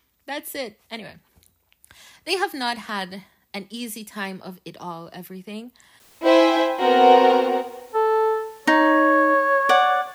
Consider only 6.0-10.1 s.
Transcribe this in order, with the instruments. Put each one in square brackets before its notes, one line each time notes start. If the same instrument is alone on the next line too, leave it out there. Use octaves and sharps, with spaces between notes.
[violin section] E4 C5 E5 G5 G#5
B3 C4 F#4 A#4
[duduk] A4
[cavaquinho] D#4 [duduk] C#5
[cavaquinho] D5 F#5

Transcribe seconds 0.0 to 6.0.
That's it. Anyway, they have not had an easy time of it all, everything,